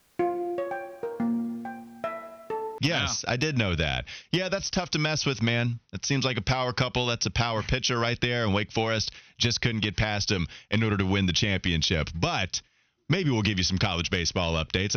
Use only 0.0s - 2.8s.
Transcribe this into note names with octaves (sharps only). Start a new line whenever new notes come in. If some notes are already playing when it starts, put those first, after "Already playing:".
F4
C#5
G5
A#4
A#3
G5
E5
A4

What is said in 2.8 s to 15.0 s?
Yes, I did know that. Yeah, that's tough to mess with, man. That seems like a power couple. That's a power pitcher right there, and Wake Forest just couldn't get past him in order to win the championship. But maybe we'll give you some college baseball updates.